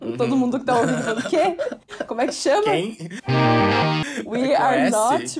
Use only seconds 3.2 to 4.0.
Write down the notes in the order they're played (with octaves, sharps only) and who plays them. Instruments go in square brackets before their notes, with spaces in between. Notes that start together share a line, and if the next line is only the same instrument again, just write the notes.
[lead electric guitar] C3 [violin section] A#3 D#4 G4
[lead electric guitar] A#2
G2
G#2
D#3